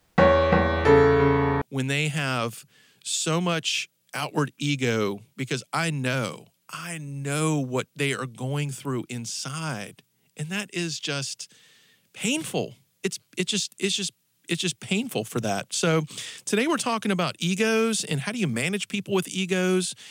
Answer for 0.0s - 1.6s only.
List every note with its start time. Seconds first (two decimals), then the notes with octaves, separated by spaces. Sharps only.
0.18 E2 C#5
0.52 E2
0.85 C#3 A4
1.20 C#3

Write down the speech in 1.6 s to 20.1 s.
when they have so much outward ego because I know, I know what they are going through inside. And that is just painful. It's it just it's just it's just painful for that. So today we're talking about egos and how do you manage people with egos?